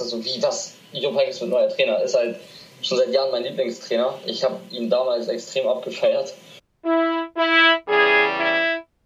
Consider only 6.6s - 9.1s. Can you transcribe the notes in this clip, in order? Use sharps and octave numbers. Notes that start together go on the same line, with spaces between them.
E4
E4
E2 C#3 E3 G3 G#4
E4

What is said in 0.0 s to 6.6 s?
so, wie, was? Job Heikes wird neuer Trainer. Ist halt schon seit Jahren mein Lieblingstrainer. Ich habe ihn damals extrem abgefeiert